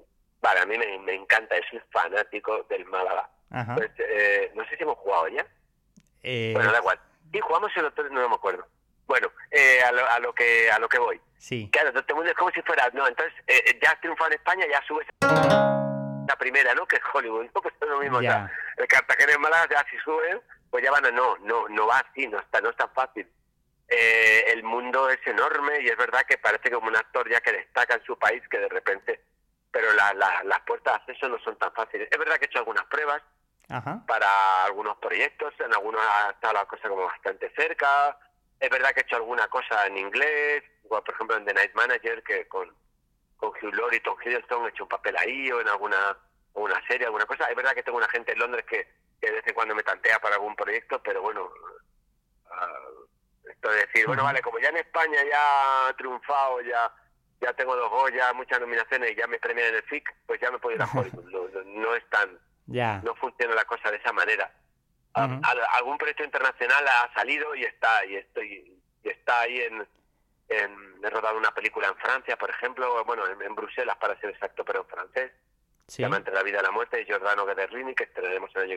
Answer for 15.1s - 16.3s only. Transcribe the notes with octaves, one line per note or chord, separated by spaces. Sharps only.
C#4
D#3
C4
C#3
G#3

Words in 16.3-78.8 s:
a primera, ¿no? Que es Hollywood, ¿no? Pues es lo mismo, ya. el Cartagena en Málaga, ya si suben, pues ya van a, no, no, no va así, no está, no es tan fácil. Eh, el mundo es enorme y es verdad que parece como un actor ya que destaca en su país que de repente, pero la, la, las puertas de acceso no son tan fáciles. Es verdad que he hecho algunas pruebas, para algunos proyectos, en algunos ha estado la cosa como bastante cerca. Es verdad que he hecho alguna cosa en inglés, por ejemplo en The Night Manager, que con, con Hugh Laurie y Tom Hiddleston he hecho un papel ahí, o en alguna una serie, alguna cosa. Es verdad que tengo una gente en Londres que, de vez en cuando me tantea para algún proyecto, pero bueno, uh, esto de decir, bueno, vale, como ya en España ya he triunfado, ya ya tengo dos Goya, muchas nominaciones y ya me premian en el FIC, pues ya me puedo ir a Hollywood. no, no es tan no funciona la cosa de esa manera. algún proyecto internacional ha salido y está y estoy y está ahí en, he rodado una película en Francia, por ejemplo, bueno, en, Bruselas para ser exacto, pero en francés. Se llama Entre la vida y la muerte de Giordano Gederrini, que estrenaremos el año